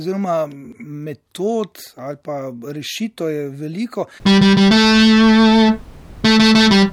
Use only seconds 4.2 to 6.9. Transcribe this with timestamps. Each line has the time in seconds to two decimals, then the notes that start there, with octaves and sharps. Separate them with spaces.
4.26 G3
4.41 G3
4.57 G3
4.71 A3
6.24 A3
6.40 A3
6.55 A3
6.71 G3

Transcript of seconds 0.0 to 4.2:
oziroma metod ali pa rešitev je veliko.